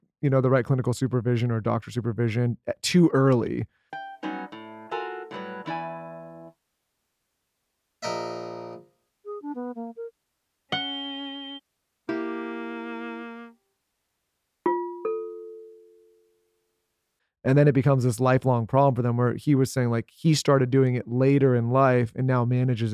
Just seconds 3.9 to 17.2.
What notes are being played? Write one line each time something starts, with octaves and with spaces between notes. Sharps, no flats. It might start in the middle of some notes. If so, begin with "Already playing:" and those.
G5
F#3 G3 B3 C#4 D#4
A2
F4 F#4 A4 A#4 G#5 A#5
A2 F#3 G3 B4
E2 E4 D5 G#5
A#1 A#4 D#5 E5
G#4
D4
B3
A#3
A#4
C#4 F#5 G7
A#3 E4 G4
F4
A4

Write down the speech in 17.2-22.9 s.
and then it becomes this lifelong problem for them. Where he was saying like he started doing it later in life and now manages